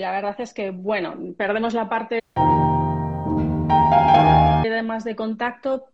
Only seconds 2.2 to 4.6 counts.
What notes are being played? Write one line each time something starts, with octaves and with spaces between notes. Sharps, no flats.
F2 C3 D#3 A#3 G5 A#5
F1 D#2 D#3
G5 A#5
F5 G#5
G5
D#2 D#3 A#3 F5 G#5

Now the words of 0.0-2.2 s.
la verdad es que, bueno, perdemos la parte